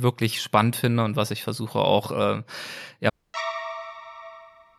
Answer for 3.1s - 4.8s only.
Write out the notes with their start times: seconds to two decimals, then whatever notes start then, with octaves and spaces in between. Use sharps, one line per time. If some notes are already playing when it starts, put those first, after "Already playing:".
3.34 E5 A#5 C#6 D6 A#6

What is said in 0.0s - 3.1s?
wirklich spannend finde und was ich versuche auch ja